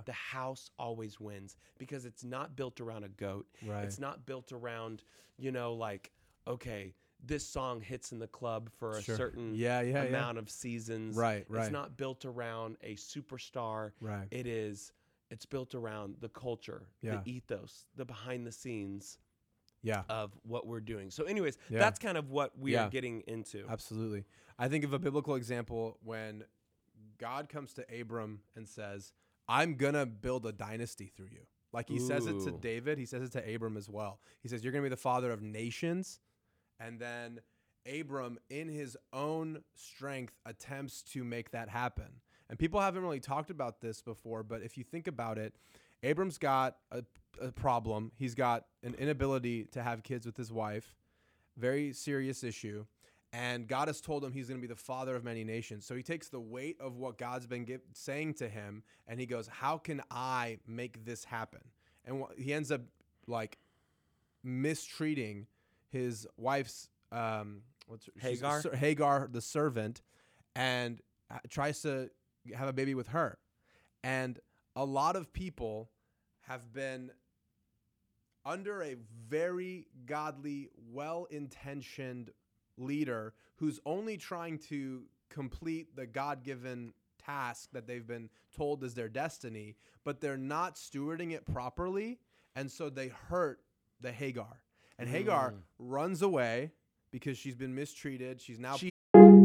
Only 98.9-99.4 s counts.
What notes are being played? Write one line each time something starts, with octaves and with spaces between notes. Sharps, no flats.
G3 F4 G#4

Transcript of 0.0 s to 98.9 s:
the house always wins because it's not built around a goat. Right. It's not built around, you know, like okay, this song hits in the club for a Sure. certain Yeah, yeah, yeah. amount of seasons. Right, right. It's not built around a superstar. Right. It is. It's built around the culture, Yeah. the ethos, the behind the scenes Yeah. of what we're doing. So, anyways, Yeah. that's kind of what we Yeah. are getting into. Absolutely. I think of a biblical example when God comes to Abram and says, I'm going to build a dynasty through you. Like he says it to David, he says it to Abram as well. He says, You're going to be the father of nations. And then Abram, in his own strength, attempts to make that happen. And people haven't really talked about this before, but if you think about it, Abram's got a, a problem. He's got an inability to have kids with his wife, very serious issue. And God has told him he's going to be the father of many nations. So he takes the weight of what God's been give, saying to him and he goes, How can I make this happen? And wh- he ends up like mistreating his wife's um what's her, Hagar? Hagar the servant and uh, tries to have a baby with her. And a lot of people have been under a very godly, well-intentioned leader who's only trying to complete the God-given task that they've been told is their destiny, but they're not stewarding it properly, and so they hurt the Hagar. And Hagar mm. runs away because she's been mistreated. She's now She